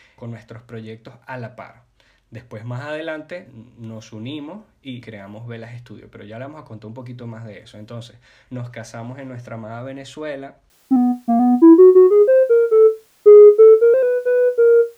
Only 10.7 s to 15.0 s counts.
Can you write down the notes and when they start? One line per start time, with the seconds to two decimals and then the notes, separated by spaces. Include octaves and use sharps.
10.91 C4
10.96 B3
11.28 A#3
11.39 B3
11.62 E4
11.78 F#4
11.95 F#4
12.10 G#4
12.27 C5
12.49 A#4
12.71 A4
13.26 G#4
13.58 A4
13.81 A#4
13.94 C5
14.03 B4
14.25 B4
14.58 A#4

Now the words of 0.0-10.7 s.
con nuestros proyectos a la par. Después, más adelante, nos unimos y creamos Velas Estudio, pero ya le vamos a contar un poquito más de eso. Entonces, nos casamos en nuestra amada Venezuela.